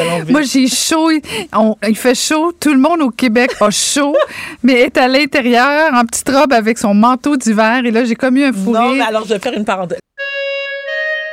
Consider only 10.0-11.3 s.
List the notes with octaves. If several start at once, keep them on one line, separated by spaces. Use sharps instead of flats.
C#5
D#5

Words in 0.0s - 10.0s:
Moi, j'ai chaud. On, il fait chaud. Tout le monde au Québec a chaud, mais est à l'intérieur en petite robe avec son manteau d'hiver. Et là, j'ai comme eu un fou Non, mais alors, je vais faire une parenthèse.